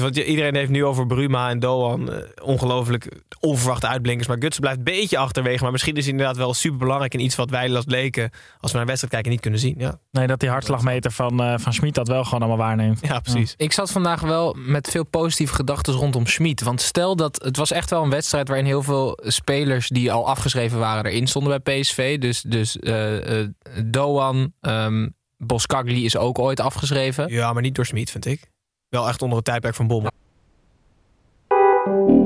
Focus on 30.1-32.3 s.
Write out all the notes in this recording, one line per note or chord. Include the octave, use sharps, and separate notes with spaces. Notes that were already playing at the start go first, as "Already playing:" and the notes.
G4 G#4 B4
G3
D#1